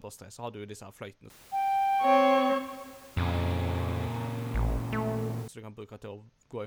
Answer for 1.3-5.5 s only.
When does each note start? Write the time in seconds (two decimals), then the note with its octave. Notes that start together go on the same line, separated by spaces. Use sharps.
1.52 G5
2.02 C4 C#5
3.17 F2 A#2 C#3
4.54 A1
4.93 A3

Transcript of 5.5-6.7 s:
som du kan bruke til å gå